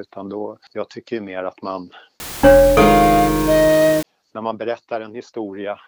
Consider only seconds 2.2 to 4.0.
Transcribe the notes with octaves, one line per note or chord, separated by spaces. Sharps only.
F1 D4 C#5
D#3 G#3 F4 A4 F5
D#5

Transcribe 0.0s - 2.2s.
utan då, jag tycker mer att man